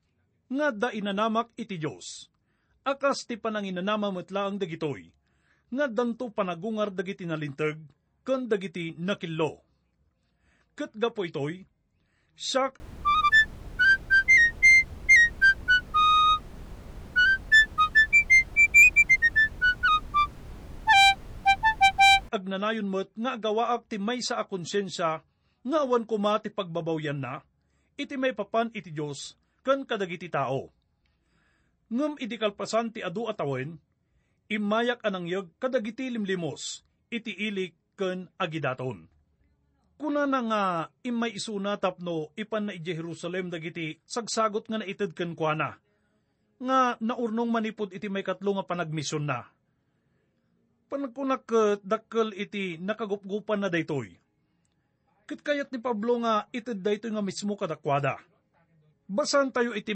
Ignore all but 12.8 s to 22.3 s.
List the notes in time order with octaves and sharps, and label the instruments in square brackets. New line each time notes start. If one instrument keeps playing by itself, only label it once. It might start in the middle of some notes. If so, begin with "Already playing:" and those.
[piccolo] D6
D#6
D6
A6
F#6
G6
G6
C7
A#6
C7
C7
A#6
G6
F#6
D#6
F#6
G6
A6
D#6
A6
D7
C7
D7
D7
D#7
D7
C7
A#6
A6
F#6
F#6
D#6
D6
A5
G5
G5
A5
G5
G5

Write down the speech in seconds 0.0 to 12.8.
nga da inanamak iti Diyos. Akas ti pananginanama matlaang dagitoy, nga danto panagungar dagiti nalintag, ken dagiti nakillo. Ket gapo itoy, siyak